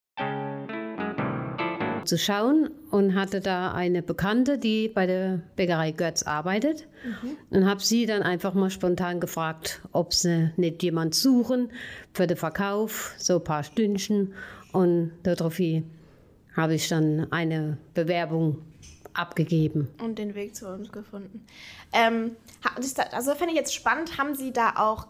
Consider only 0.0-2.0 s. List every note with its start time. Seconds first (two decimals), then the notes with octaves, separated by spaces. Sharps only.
0.17 C#3 G#3 C#4 G5 A5
0.69 A3 E4
0.98 F#2 G#3
1.18 D2 A2 C3 D#3 E3 G3
1.58 F3 E4 F4 A4 D5
1.80 G#1 A2 F#3 A#3 D4 E4